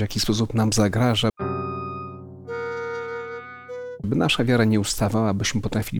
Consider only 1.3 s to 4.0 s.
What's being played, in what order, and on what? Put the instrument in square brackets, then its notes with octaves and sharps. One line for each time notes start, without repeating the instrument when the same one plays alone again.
[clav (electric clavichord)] F#2 C3 G3 [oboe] D#6
[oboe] B3 [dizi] A#4
[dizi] B4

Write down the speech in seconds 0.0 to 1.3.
jakiś sposób nam zagraża,